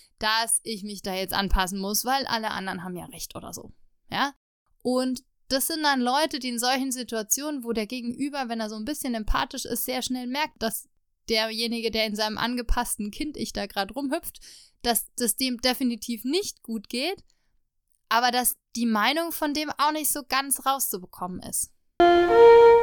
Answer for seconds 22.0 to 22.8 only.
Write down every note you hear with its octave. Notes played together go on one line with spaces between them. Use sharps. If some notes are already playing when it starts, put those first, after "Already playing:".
Already playing: F4
A#4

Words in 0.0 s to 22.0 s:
dass ich mich da jetzt anpassen muss, weil alle anderen haben ja recht oder so. Ja? Und das sind dann Leute, die in solchen Situationen, wo der Gegenüber, wenn er so ein bisschen empathisch ist, sehr schnell merkt, dass derjenige, der in seinem angepassten Kind-Ich da gerade rumhüpft, dass das dem definitiv nicht gut geht, aber dass die Meinung von dem auch nicht so ganz rauszubekommen ist.